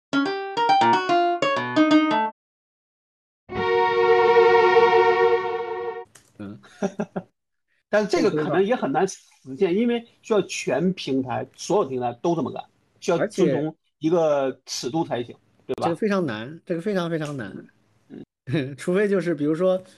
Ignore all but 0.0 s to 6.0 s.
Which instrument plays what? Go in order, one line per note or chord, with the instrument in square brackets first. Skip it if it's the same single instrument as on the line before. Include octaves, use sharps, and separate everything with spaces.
[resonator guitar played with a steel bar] C#4
G4
A#4
G5
A#2
F#4
F4
C#5
B2
D#4
D#4
A3
[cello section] F#4 A#4